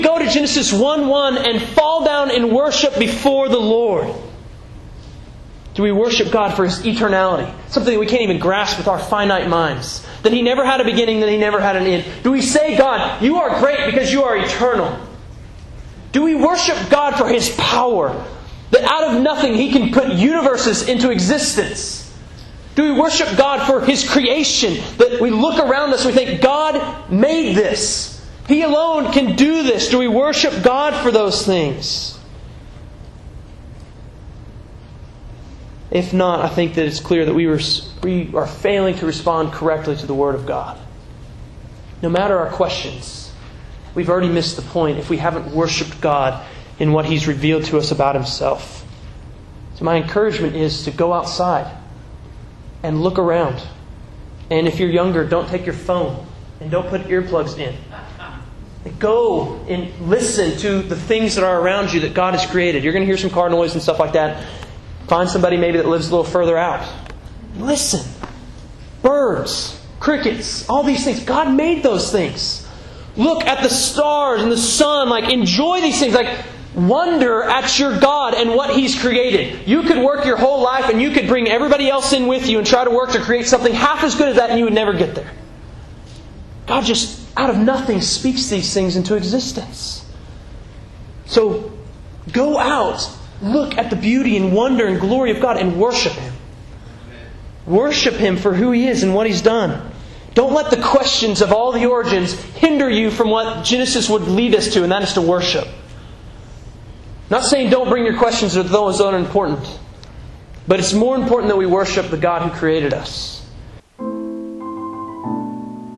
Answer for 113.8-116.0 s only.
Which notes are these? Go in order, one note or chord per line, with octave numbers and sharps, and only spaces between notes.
E3 A3 C4 E4 C6
C6
C6
C6
B5
B2 A3 D4 A5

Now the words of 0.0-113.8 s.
go to Genesis 1 1 and fall down in worship before the Lord? Do we worship God for His eternality? Something we can't even grasp with our finite minds. That He never had a beginning, that He never had an end. Do we say, God, you are great because you are eternal? Do we worship God for His power? That out of nothing He can put universes into existence? Do we worship God for His creation? That we look around us and we think, God made this. He alone can do this. Do we worship God for those things? If not, I think that it's clear that we, we are failing to respond correctly to the Word of God. No matter our questions, we've already missed the point if we haven't worshiped God in what He's revealed to us about Himself. So, my encouragement is to go outside and look around. And if you're younger, don't take your phone and don't put earplugs in. Go and listen to the things that are around you that God has created. You're going to hear some car noise and stuff like that. Find somebody maybe that lives a little further out. Listen. Birds, crickets, all these things. God made those things. Look at the stars and the sun. Like, enjoy these things. Like, wonder at your God and what He's created. You could work your whole life and you could bring everybody else in with you and try to work to create something half as good as that and you would never get there. God just, out of nothing, speaks these things into existence. So, go out Look at the beauty and wonder and glory of God and worship Him. Worship Him for who He is and what He's done. Don't let the questions of all the origins hinder you from what Genesis would lead us to, and that is to worship. Not saying don't bring your questions to those that are important, but it's more important that we worship the God who created us.